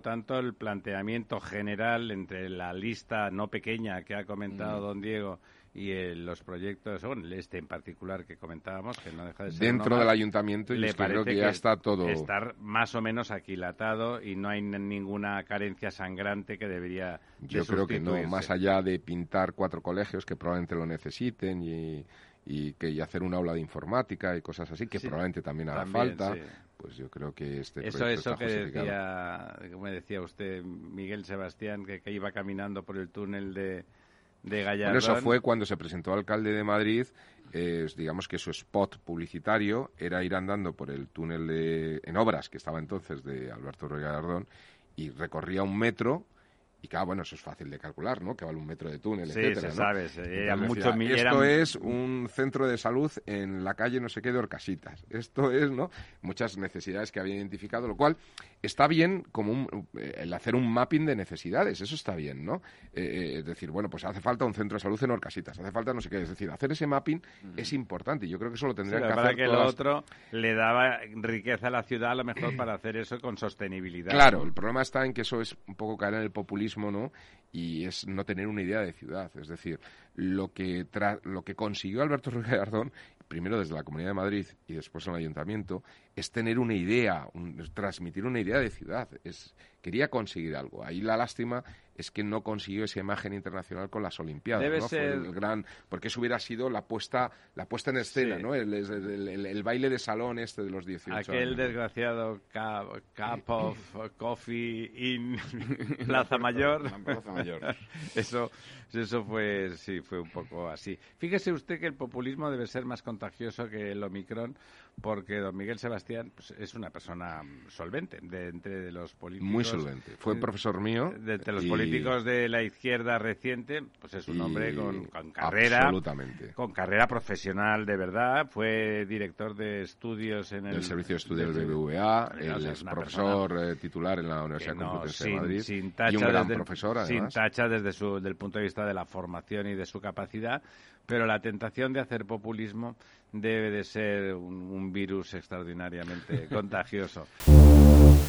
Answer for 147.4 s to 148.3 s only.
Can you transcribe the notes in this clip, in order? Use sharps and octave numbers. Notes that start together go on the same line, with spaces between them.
D2